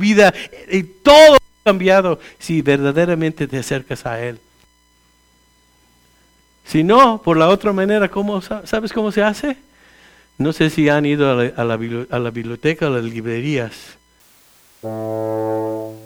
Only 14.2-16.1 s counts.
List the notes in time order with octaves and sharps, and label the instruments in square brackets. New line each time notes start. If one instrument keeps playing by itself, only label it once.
[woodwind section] A2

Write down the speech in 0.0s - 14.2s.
vida y todo cambiado si verdaderamente te acercas a Él. Si no, por la otra manera, ¿cómo, ¿sabes cómo se hace? No sé si han ido a la, biblioteca o a las librerías.